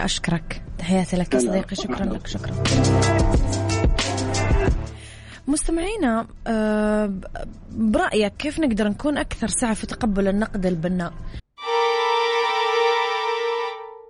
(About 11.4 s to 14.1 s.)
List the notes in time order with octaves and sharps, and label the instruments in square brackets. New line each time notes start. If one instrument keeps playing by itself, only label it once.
[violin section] A4 A#4 G5 A#5 B5 D6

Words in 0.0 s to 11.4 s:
أشكرك. تحياتي لك يا. صديقي. شكرا. لك. شكرا مستمعينا آه، برأيك كيف نقدر نكون أكثر سعة في تقبل النقد البناء؟